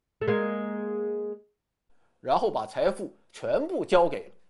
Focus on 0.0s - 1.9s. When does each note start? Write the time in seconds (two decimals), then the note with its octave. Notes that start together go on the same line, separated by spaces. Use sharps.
0.21 A3
0.28 G#3 A#3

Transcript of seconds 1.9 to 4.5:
然后把财富全部交给了